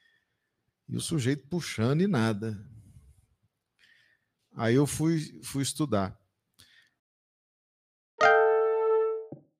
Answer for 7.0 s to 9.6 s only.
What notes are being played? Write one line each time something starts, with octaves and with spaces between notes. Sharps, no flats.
A4 D#5 F5 G5